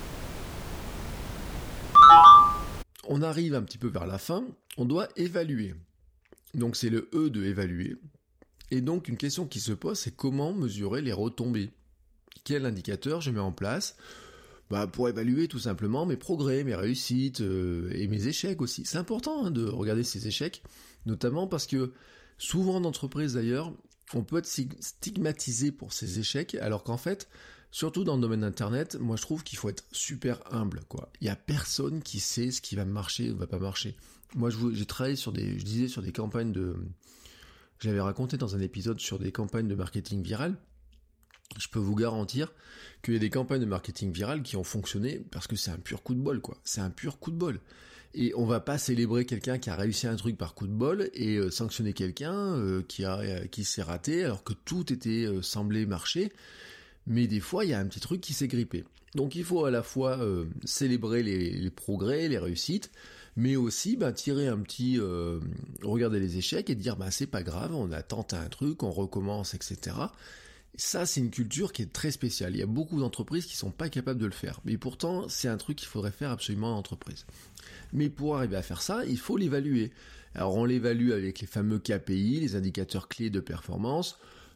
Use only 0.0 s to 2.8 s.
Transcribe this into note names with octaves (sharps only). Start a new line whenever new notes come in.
D6
E6
G#5
B5
D6